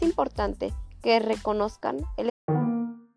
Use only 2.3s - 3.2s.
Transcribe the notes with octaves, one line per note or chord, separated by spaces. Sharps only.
D#3
B3
A#3